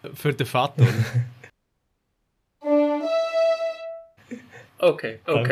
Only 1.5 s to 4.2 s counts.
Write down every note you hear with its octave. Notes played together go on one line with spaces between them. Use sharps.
D4
E5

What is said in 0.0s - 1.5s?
für den Vater.